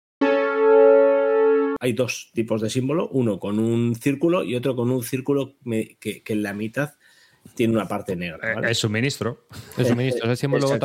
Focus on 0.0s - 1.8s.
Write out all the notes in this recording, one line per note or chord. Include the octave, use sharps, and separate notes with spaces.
C#4 A4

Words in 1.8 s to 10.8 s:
Hay dos tipos de símbolo, uno con un círculo y otro con un círculo que, que en la mitad tiene una parte negra. Eh, ¿vale? El suministro. El suministro, es el símbolo Exacto.